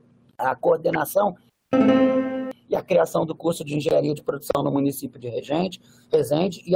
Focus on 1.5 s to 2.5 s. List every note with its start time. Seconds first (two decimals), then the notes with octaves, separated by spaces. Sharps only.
1.73 C4
1.81 A3
1.88 C4